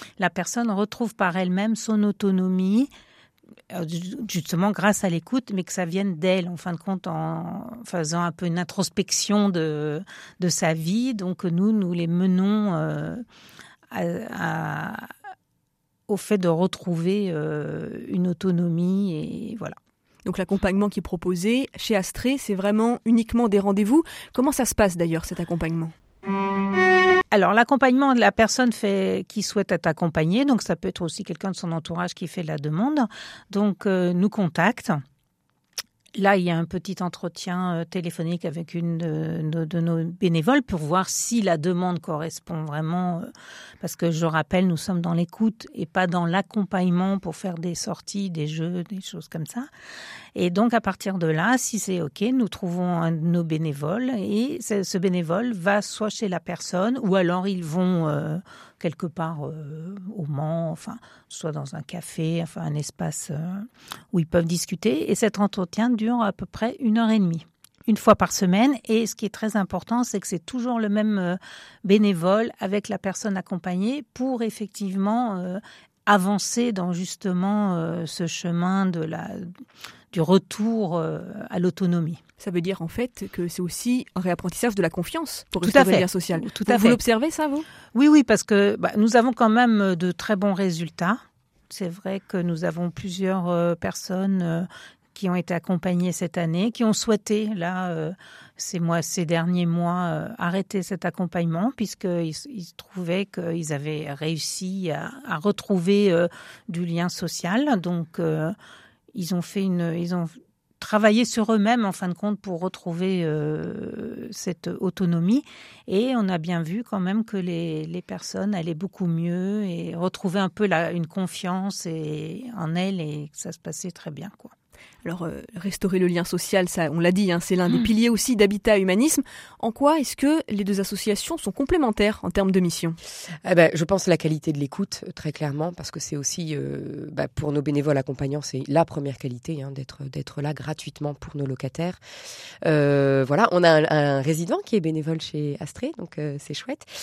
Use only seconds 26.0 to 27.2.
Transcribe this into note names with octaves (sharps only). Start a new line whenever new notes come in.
G3
F#4